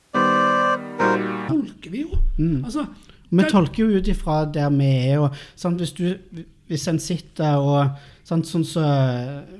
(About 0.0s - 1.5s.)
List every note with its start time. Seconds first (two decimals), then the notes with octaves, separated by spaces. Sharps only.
0.14 D#3 G3 B3 C5 D5
0.99 A#2 G3 A#3 D#4 F#4 A#4 C5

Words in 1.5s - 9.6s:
tolker vi jo. Mm. Altså, Vi tolker jo ut ifra der vi er. Og, sant, hvis, du, hvis en sitter og sant, Sånn som så,